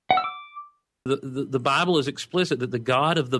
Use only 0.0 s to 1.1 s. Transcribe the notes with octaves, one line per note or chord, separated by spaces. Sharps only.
F#5
E6
D6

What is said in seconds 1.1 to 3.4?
the, the, the Bible is explicit that the God of the